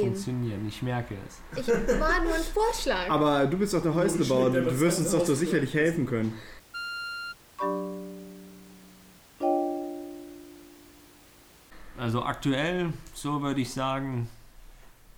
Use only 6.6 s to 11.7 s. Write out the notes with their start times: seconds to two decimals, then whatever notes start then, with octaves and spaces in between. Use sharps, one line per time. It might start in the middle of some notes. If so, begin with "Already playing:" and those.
6.74 F6
7.59 F#3 D4 G4 D5 B5 C#6
9.40 D4 F4 C#5 D#5 G5